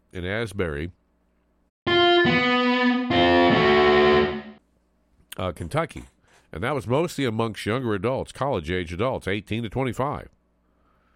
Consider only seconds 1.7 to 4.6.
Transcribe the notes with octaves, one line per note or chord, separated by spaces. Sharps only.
F4
B3
C4 F4
A3 F#4